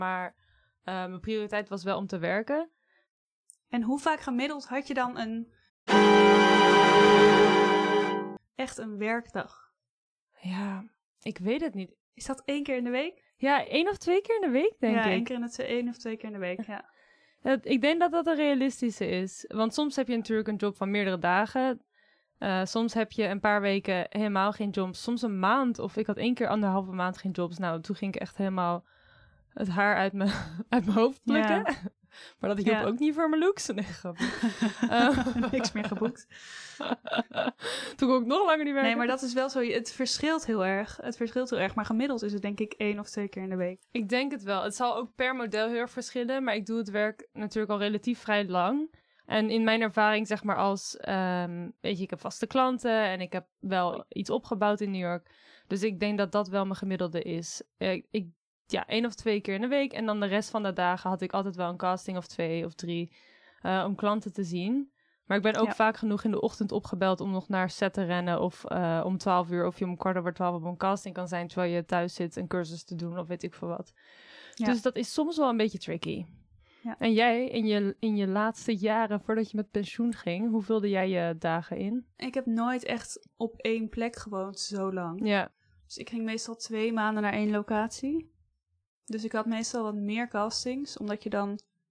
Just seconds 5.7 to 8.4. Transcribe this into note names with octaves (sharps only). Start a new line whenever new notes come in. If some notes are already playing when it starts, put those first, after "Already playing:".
D#3 F#3 G#3 G#4 G5 B5